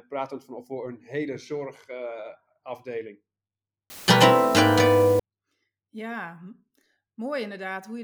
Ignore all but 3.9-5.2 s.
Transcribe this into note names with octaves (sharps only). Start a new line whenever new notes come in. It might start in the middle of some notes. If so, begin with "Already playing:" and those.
B2 G3 A3 G4 A#4 B4
A3 C4 E4 E5 A#5
G#2 A#3 B4 D5 G5
B3 D5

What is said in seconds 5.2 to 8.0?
ja, Mooi inderdaad, hoe je